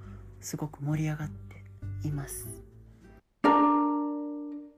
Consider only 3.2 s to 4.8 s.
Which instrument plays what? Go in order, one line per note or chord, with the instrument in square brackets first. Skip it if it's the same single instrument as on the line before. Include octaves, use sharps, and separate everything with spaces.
[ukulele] D4 A#4 A#5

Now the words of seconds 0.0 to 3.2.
すごく盛り上がっています。